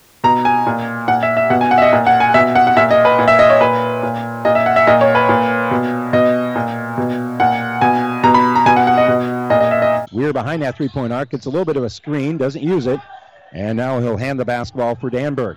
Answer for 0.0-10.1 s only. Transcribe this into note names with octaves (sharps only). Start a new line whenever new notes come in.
B2 A#5
G#5
A#2
A#2 F#5
E5
E5
B2 F#5
G#5
F#5
E5
D#5
A#2
F#5
G#5
B2 E5
F#5
F#5
A#2 E5
D#5
B4
A#2
E5
D#5
C#5
A#2 B4
A#2
A#2 D#5
E5
F#5
E5
A#2 D#5
C#5
B4
A#2
B2
B2 D#5
A#2
B2
A#2 F#5
B2 G#5
B2 A#5
B5
A#5
B2 G#5
F#5
F#5
D#5
B2
A#2 D#5
D#5
E5
D#5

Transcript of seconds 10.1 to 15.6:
Weir behind that three point arc. It's a little bit of a screen, doesn't use it. And now he'll hand the basketball for Danberg.